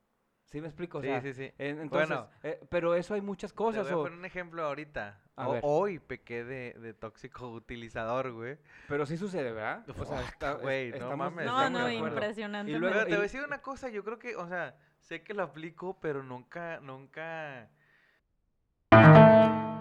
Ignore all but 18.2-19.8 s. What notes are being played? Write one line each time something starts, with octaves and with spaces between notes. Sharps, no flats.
A2
D#3
A3